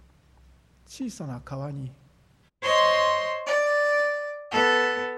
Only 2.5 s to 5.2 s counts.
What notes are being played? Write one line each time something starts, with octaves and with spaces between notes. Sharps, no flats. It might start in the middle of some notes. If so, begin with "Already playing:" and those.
C5 C#5 D#5 C6
D5
B3 A4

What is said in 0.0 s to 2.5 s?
小さな川に